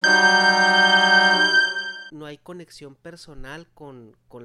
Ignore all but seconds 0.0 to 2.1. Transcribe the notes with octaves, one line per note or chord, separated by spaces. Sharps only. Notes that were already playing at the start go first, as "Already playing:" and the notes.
F#3 G3 D#4 G6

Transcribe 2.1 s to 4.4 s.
no hay conexión personal con, con